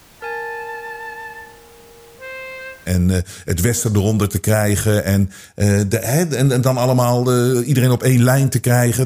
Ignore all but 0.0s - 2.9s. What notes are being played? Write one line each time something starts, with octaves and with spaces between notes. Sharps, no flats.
A#4 G#5 A5
C5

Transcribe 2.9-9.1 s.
En uh, het Westen eronder te krijgen. En, uh, de, en, en, dan allemaal iedereen op één lijn te krijgen.